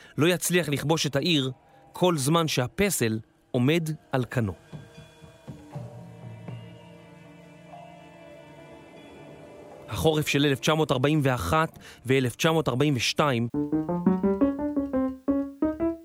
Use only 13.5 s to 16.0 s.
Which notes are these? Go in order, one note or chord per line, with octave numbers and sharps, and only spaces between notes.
D3
D#3
F3
F#3
G3
C#4
D4
C#4
C4
C#4
D#4
E4